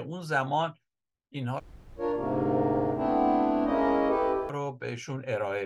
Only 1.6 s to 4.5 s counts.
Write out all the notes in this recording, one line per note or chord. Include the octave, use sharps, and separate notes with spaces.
D4 F4 A#4 C#5
D2 G#2 C3 A#3
A3 B3 C4 D4 E4
G#3 A#3 C#4 E4 D#5
E4 G4 A4 B4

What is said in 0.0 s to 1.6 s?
اون زمان اینها